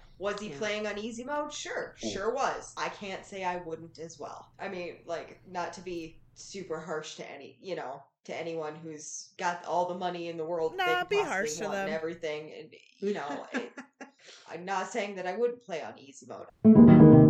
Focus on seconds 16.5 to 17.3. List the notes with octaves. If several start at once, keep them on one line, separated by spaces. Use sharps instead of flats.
A3
D#2 E3 G#3
D#3 F#3
D#3 E3 G#3
C3